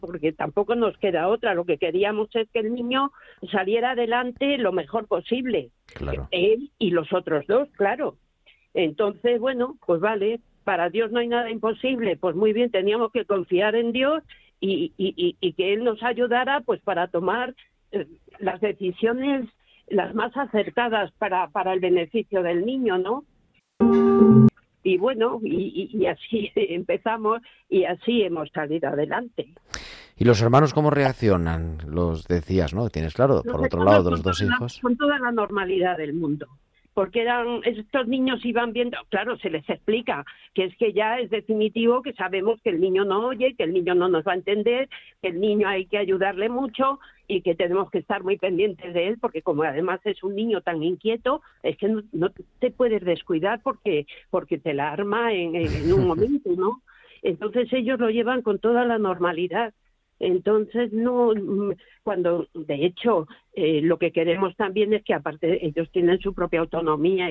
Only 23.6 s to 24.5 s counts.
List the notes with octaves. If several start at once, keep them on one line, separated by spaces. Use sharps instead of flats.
A#3 G4
G4
A3
C3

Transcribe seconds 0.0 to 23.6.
porque tampoco nos queda otra. Lo que queríamos es que el niño saliera adelante lo mejor posible. Claro. Él y los otros dos, claro. Entonces, bueno, pues vale, para Dios no hay nada imposible. Pues muy bien, teníamos que confiar en Dios y, y- y- y que Él nos ayudara pues para tomar eh, las decisiones las más acertadas para, para el beneficio del niño, ¿no?